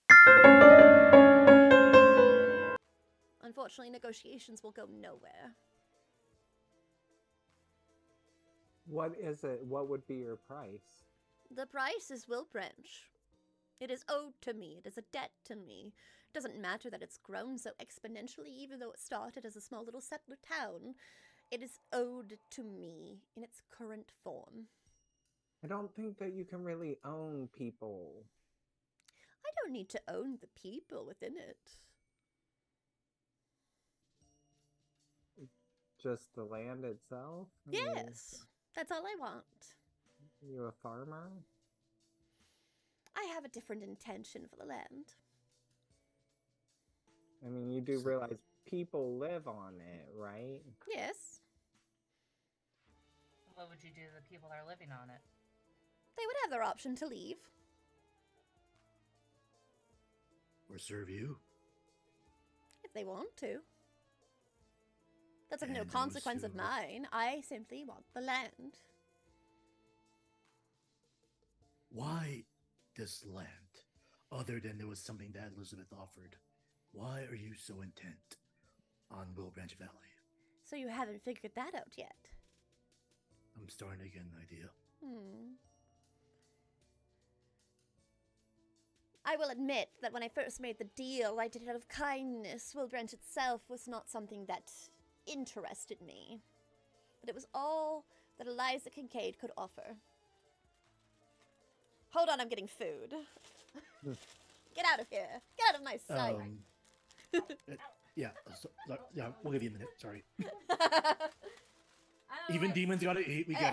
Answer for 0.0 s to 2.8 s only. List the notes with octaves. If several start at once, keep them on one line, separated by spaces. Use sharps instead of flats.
F6 A6 C7
C5
C5
C#4 C#5
D4 D5
D#5
D4 D5
C#4 C#5
C#4 C#5
C5
C5
B4